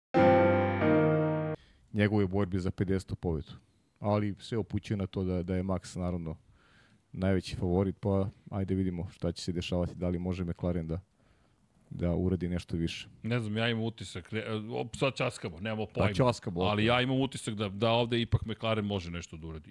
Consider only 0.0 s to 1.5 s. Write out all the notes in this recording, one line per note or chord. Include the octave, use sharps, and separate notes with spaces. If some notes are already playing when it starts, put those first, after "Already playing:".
G2 F3 C4
D#3 A#3 D#4